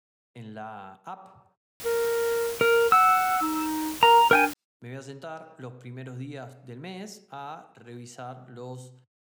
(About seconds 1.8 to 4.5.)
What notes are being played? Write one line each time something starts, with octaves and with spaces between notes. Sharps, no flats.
A#4
A#4
F#5 E6
D#4
A#4 A#5
D4 A#4 G5 G#5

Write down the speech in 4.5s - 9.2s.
me voy a sentar los primeros días del mes a revisar los